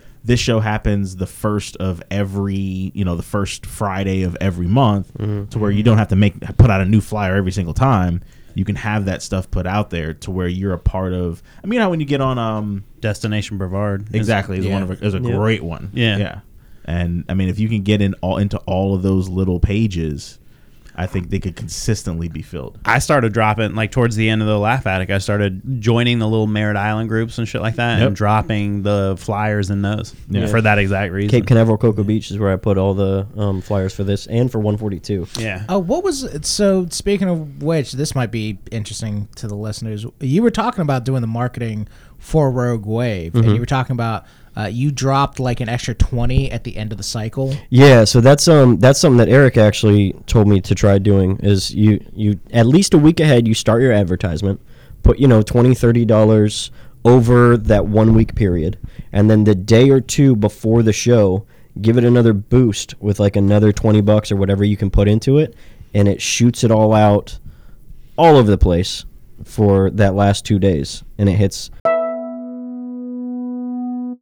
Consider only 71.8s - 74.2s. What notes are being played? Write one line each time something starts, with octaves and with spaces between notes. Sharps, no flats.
B3 E5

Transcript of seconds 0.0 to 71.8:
this show happens the first of every, you know, the first Friday of every month, to where you don't have to make put out a new flyer every single time. You can have that stuff put out there to where you're a part of. I mean, how when you get on, um, Destination Brevard. Exactly, is yeah. one of a, is a Yeah. great one. Yeah. yeah. And I mean, if you can get in all into all of those little pages, I think they could consistently be filled. I started dropping, like, towards the end of the Laugh Attic, I started joining the little Merritt Island groups and shit like that Yep. and dropping the flyers in those Yeah. for that exact reason. Cape Canaveral Cocoa Beach is where I put all the um, flyers for this and for 142. yeah. Oh, what was so? Speaking of which, this might be interesting to the listeners. You were talking about doing the marketing for Rogue Wave, and you were talking about uh, you dropped like an extra twenty at the end of the cycle. Yeah, so that's um that's something that Eric actually told me to try doing is you you at least a week ahead you start your advertisement, put you know 20 30 dollars over that 1 week period and then the day or two before the show give it another boost with like another 20 bucks or whatever you can put into it and it shoots it all out all over the place for that last 2 days and it hits